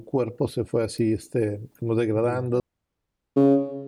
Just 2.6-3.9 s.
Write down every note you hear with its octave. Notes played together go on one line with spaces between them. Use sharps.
C#3